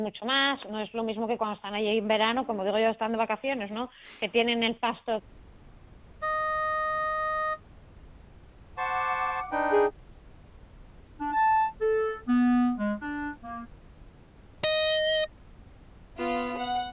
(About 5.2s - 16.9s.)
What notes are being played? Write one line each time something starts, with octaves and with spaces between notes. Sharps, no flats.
D#5
C5 F#5 A5 C#6 D6
D4 D#4 B4 G5
G#4
D4
A5
A4
B3
G#3
D4
A#3
D#5
B3 F4
F#5